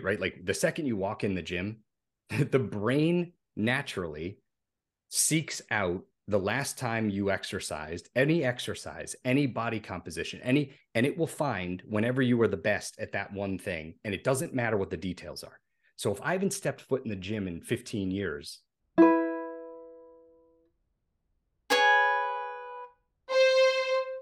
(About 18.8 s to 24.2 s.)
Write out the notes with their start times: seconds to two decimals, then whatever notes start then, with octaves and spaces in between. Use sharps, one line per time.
18.98 E4 B4
21.70 G#4 B4 C#5 G#5
23.30 C5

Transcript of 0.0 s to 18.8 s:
right? Like the second you walk in the gym, the brain naturally seeks out the last time you exercised, any exercise, any body composition, any, and it will find whenever you are the best at that one thing. And it doesn't matter what the details are. So if I haven't stepped foot in the gym in 15 years